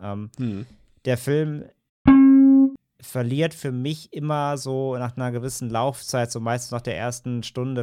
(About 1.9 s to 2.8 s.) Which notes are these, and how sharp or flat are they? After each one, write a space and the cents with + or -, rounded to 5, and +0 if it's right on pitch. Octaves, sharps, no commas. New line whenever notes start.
C#4 -45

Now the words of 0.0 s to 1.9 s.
Ähm, Hm. der Film